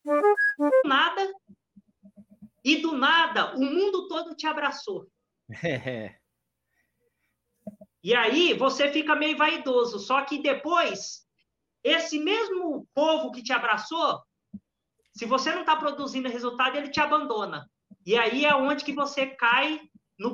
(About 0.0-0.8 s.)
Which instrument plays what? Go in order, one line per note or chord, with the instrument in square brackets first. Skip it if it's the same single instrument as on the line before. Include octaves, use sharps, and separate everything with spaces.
[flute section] D4
G#4
G#6
D4
C5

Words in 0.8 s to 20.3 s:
nada, e do nada o mundo todo te abraçou. E aí você fica meio vaidoso. Só que depois, esse mesmo povo que te abraçou, se você não está produzindo resultado, ele te abandona. E aí é onde que você cai no